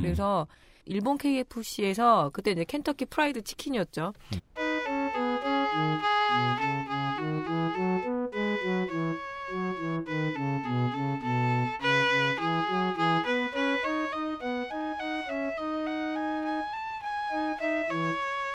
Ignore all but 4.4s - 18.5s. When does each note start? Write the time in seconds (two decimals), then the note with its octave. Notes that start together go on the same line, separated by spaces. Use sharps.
4.57 D#4 B4
4.86 C#4 A4
5.15 B3 G#4
5.44 C#4 G#4
5.73 D#3
6.02 G#4
6.31 B2
6.60 C#3 A4
6.88 C#3 G#4
7.17 D#3 F#4
7.47 E3 G#4
7.75 F#3 A4
8.04 B3
8.34 G#3 B4
8.62 F#3
8.91 E3 C#5
9.50 F#3
9.79 E3
10.07 D#3 B4
10.36 C#3 A4
10.65 B2 G#4
10.94 C#3 A4
11.23 B2 A4
11.81 C#3 B4
12.10 C#3
12.39 E3 G#4
12.69 F#3
12.97 E3 G#4
13.25 B3 B4
13.55 C#4 B4
13.84 D#4 C#5
14.12 D#4 D#5
14.42 B3 F#5
14.71 D#4 G#5
15.00 D#4 F#5
15.28 C#4 E5
15.58 D#4 D#5
15.87 F#5
16.16 G#5
16.45 G#5
16.73 A5
17.03 G#5
17.32 D#4
17.61 D#4 E5
17.90 E3 C#5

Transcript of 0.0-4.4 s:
그래서 일본 KFC에서 그때 이제 켄터키 프라이드 치킨이었죠.